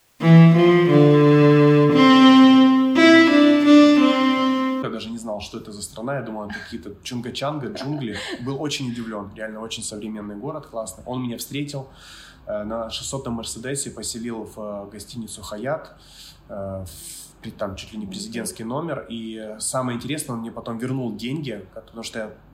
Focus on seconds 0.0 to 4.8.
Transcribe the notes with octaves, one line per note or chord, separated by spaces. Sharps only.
E3
F3
D3
C4
E4
D4
D4
C4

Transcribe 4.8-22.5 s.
Я даже не знал, что это за страна. Я думал, это какие-то чунга-чанга, джунгли. Был очень удивлен. Реально очень современный город, классно. Он меня встретил э, на 600-м Мерседесе, поселил в э, гостиницу «Хаят». Э, там чуть ли не президентский номер. И самое интересное, он мне потом вернул деньги, потому что я